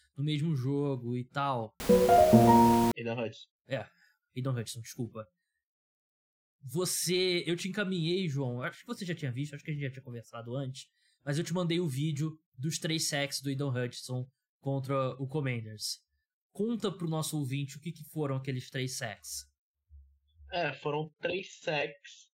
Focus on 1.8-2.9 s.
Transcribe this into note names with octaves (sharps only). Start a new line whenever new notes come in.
F#3 B4
F5
D#5
A#2
A#5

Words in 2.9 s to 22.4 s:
Aidan Hudson. É, Aidan Hudson, desculpa. Você. Eu te encaminhei, João. Acho que você já tinha visto, acho que a gente já tinha conversado antes. Mas eu te mandei o vídeo dos três sacks do Aidan Hudson contra o Commanders. Conta pro nosso ouvinte o que, que foram aqueles três sacks. É, foram três sacks.